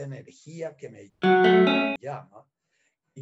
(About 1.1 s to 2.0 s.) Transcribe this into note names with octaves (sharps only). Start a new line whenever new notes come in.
F#3
A3
C#4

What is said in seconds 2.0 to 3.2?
llama y